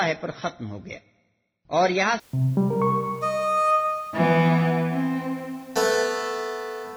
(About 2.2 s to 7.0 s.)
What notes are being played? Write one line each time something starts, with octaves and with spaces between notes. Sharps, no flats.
C3
G3
A#4
C#6
D#5
E3 B3
C4
A3 B3 A4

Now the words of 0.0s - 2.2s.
ہے پر ختم ہو گیا۔ اور یہاں